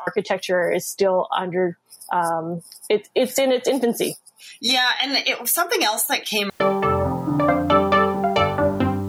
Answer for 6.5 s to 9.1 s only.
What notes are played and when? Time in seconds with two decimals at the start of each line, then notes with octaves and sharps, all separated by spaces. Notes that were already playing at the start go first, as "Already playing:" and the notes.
6.60 G3 A4 D5
6.82 F1 A4 D5
7.05 F2
7.27 D3
7.40 D5
7.48 F2 C5 F5
7.70 G3 A4 D5
7.92 G3 A4 D5
8.14 G3
8.24 F5
8.36 G1 A4 D5
8.58 G2 D4
8.80 G2 C4